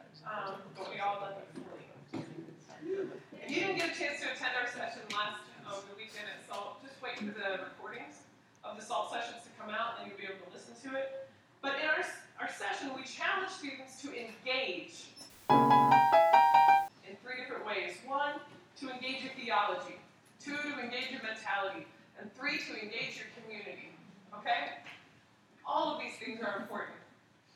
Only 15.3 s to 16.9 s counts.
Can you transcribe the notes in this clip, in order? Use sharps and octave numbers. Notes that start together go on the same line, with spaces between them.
C#2 B2 A#3 C#4 G#5 B5
G#5 B5
G5 A#5
E5 G#5
G5 A#5
G5 A#5
G5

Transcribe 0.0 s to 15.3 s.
Um, but we all love you. If you didn't get a chance to attend our session last um, the weekend at SALT, just wait for the recordings of the SALT sessions to come out, and you'll be able to listen to it. But in our, our session, we challenge students to engage